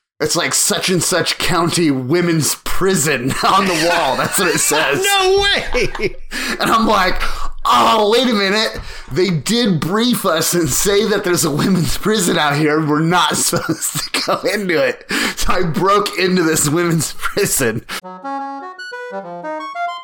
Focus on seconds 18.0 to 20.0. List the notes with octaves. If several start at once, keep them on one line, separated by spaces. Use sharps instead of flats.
F#3
C#4
C#4
F#4
F#6
B4
G3
F3
D#4
C#6
F5
C6